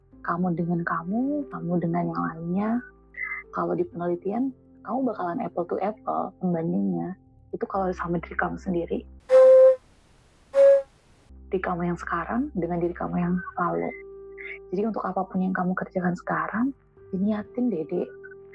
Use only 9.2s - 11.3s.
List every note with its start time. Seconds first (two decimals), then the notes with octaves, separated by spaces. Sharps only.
9.31 C5
10.55 C#5